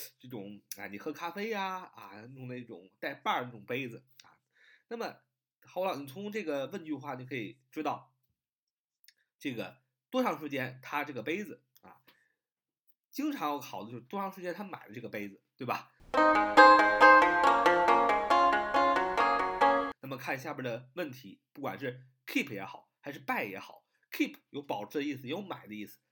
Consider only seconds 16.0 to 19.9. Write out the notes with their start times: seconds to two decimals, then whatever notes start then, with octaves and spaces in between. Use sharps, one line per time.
16.14 C4 D#4
16.35 G#3
16.57 D#4 G#4 C5
16.79 G#3
17.01 D#4 G#4 C5
17.22 F3
17.43 A#3 C#4
17.66 F3
17.88 A#3 C#4
18.09 G#3
18.30 C#4 F4
18.53 G#3
18.74 C#4 F4
18.96 F#3
19.17 A#3 C#4 G#4
19.39 F#3
19.61 A#3 C#4 G#4